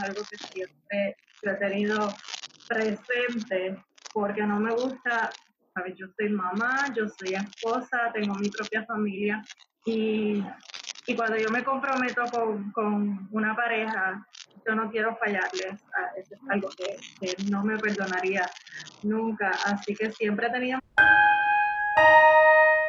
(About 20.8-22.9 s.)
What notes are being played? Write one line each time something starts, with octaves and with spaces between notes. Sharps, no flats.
G#5 G6
D#5 A#5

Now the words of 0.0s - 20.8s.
algo que siempre he tenido presente porque no me gusta, ¿sabes? Yo soy mamá, yo soy esposa, tengo mi propia familia y, y cuando yo me comprometo con, con, una pareja, yo no quiero fallarles, eso es algo que, no me perdonaría nunca, así que siempre he tenido